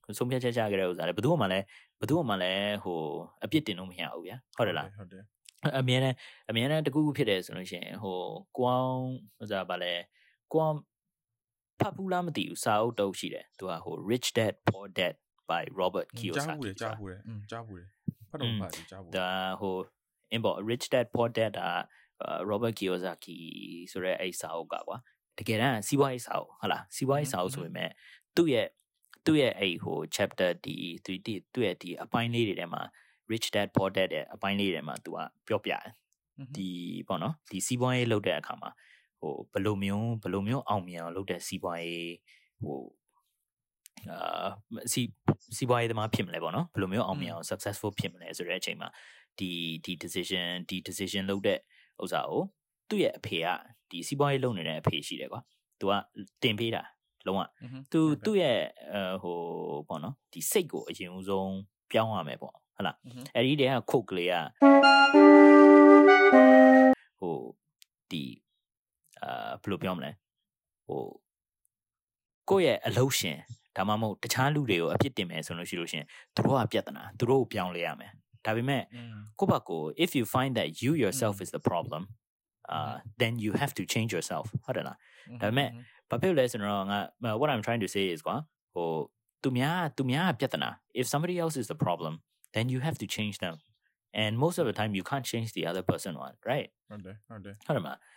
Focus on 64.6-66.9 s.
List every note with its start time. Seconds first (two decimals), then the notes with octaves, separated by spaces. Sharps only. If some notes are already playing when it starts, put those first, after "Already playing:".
64.62 C#4 E5
64.83 G#5 F6
65.14 D4 G4
66.07 F#5
66.32 C4 D#5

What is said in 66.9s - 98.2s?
ဟိုဒီအာဘယ်လိုပြောမလဲဟိုကိုယ့်ရဲ့အလုပ်ရှင်ဒါမှမဟုတ်တခြားလူတွေကိုအပြစ်တင်မယ်ဆိုလို့ရှိလို့ရှင်သူတို့ကပြဿနာသူတို့ကိုပြောင်းလဲရမယ်ဒါပေမဲ့ ကိုယ့်ဘက်ကို if you find that you yourself is the problem uh then you have to change yourself ဟုတ်တယ်လား ဒါပေမဲ့ဘာဖြစ်လဲဆိုတော့ငါ what i'm trying to say is ကွာ ဟို သူများသူများပြဿနာ if somebody else is the problem then you have to change them and most of the time you can't change the other person one right ဟုတ်တယ်ဟုတ်တယ် ဟုတ်တယ်မလား